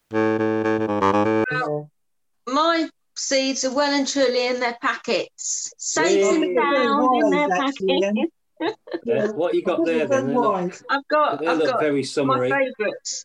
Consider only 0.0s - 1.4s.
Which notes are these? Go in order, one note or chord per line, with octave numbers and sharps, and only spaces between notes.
A2
A2
A2
A2
G#2
G2
G#2
A2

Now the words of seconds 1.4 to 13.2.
Uh, My seeds are well and truly in their packets. Safe Really? and sound in their Wise, actually, packets. Yeah, What you got there then? Look, I've got, they I've look got very my summery. favourites.